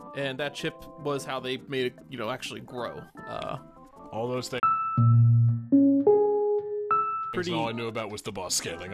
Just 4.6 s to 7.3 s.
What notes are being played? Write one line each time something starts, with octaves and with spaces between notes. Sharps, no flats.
E6
A#2
C#4
G#4
E6